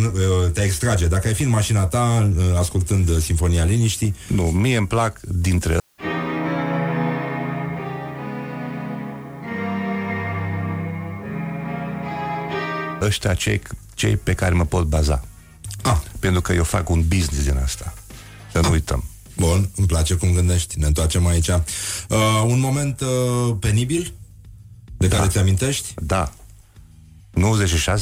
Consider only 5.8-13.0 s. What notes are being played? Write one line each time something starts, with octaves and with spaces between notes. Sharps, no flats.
E2 C#3 E3 D#4 G4
C#4 E4
B3 D#4
D#2 C#3 E3 D#4 G4
G#3 B3
G2 E3 G3 A#3
D#2 C#3 E3 G#3
G3 A#3
E4 G#4
D#4 G4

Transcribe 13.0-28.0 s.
ăștia cei, cei pe care mă pot baza. Ah. Pentru că eu fac un business din asta. Să nu uităm. Bun, îmi place cum gândești, ne întoarcem aici. Uh, un moment uh, penibil de care ți amintești? Da. 96